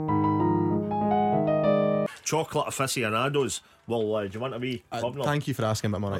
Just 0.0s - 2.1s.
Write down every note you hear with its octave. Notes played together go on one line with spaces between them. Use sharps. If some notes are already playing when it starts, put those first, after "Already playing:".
Already playing: D#3
G#2 B5
B5
F3 A#5
G#3
G#5
G#3
F#5
D#3 E5
D#5
G#3 D5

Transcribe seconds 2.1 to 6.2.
chocolate aficionados. Well, uh, do you want a wee hobnob? Thank you for asking, but I'm alright.